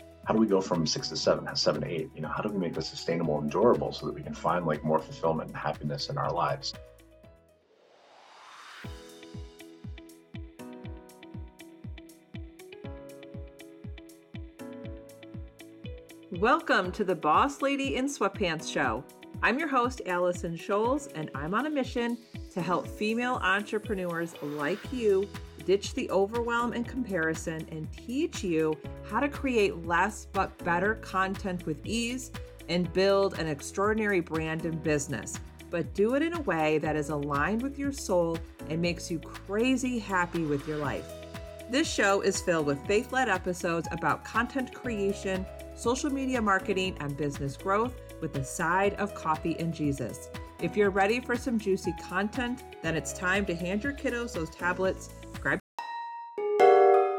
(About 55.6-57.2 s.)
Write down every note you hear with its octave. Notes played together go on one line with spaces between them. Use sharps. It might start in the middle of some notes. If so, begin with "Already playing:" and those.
A#5
G#4
G4 A#4 D5 F5 F#5
D#6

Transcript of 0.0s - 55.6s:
How do we go from six to seven, seven to eight? You know, how do we make this sustainable and durable so that we can find like more fulfillment and happiness in our lives? Welcome to the Boss Lady in Sweatpants Show. I'm your host, Allison Scholes, and I'm on a mission to help female entrepreneurs like you ditch the overwhelm and comparison and teach you how to create less but better content with ease and build an extraordinary brand and business. But do it in a way that is aligned with your soul and makes you crazy happy with your life. This show is filled with faith led episodes about content creation, social media marketing, and business growth with a side of coffee and Jesus. If you're ready for some juicy content, then it's time to hand your kiddos those tablets, grab